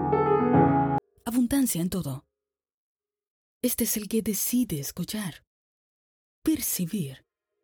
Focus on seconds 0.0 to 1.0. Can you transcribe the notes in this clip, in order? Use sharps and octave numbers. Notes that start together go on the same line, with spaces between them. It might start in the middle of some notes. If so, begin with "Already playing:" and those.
Already playing: E2 D3 F#3
A4
G#4
B3
E2 C#3 E3 C#4